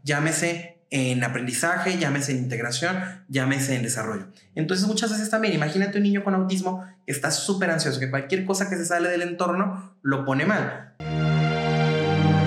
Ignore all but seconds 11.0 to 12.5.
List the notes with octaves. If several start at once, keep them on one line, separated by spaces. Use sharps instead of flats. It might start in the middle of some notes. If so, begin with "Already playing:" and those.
Already playing: D#2 D#3 F5
G5
G2 D#3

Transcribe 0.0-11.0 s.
Llámese en aprendizaje, llámese en integración, llámese en desarrollo. Entonces muchas veces también, imagínate un niño con autismo que está súper ansioso, que cualquier cosa que se sale del entorno lo pone mal.